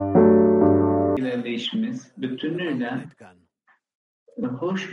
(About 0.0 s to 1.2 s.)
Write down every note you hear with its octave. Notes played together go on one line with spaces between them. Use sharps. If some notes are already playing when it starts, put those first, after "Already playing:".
Already playing: G2 D5
F#3 A3
G2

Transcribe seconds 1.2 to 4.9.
ilerleyişimiz bütünüyle hoş